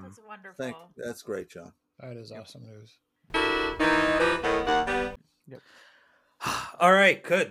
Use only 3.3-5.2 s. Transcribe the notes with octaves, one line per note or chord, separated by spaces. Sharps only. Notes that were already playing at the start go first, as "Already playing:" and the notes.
D4 E4 F#4 G4 A4 A#4
D#3 E3 A#3 D#4
E3 F3 D#4 G4 B4
A2 D#3 B3
D#2 A#3 F#5
G3 B3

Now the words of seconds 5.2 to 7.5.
Yep. All right, good.